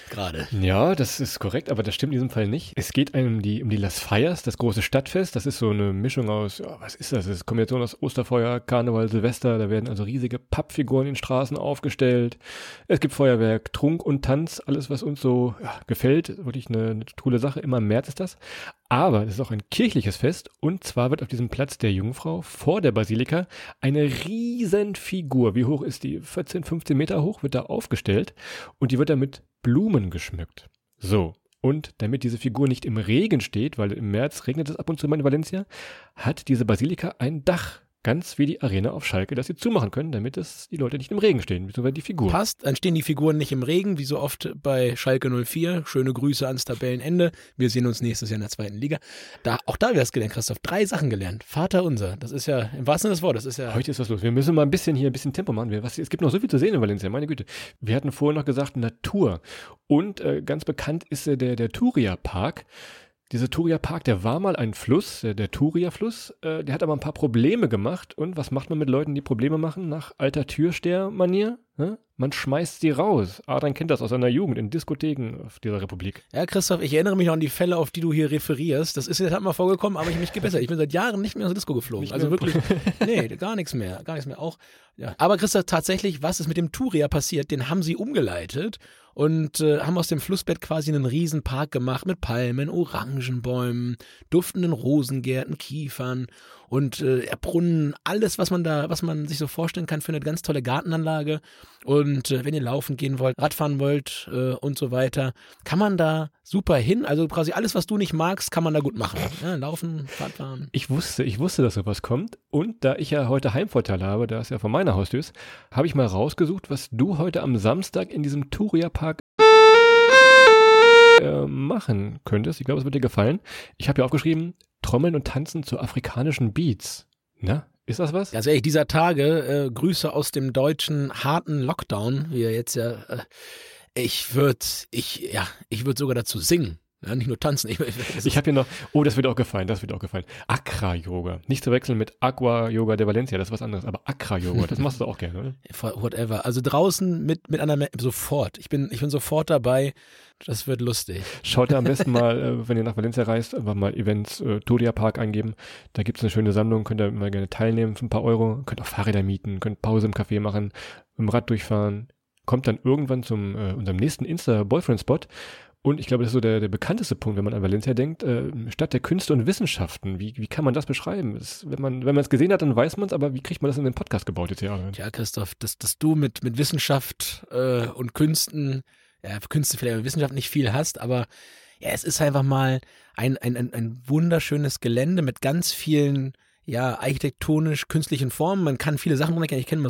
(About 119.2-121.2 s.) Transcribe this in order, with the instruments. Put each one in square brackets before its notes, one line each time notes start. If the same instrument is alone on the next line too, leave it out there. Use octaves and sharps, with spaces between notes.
[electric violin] A4
A#4
C5
A4
A#4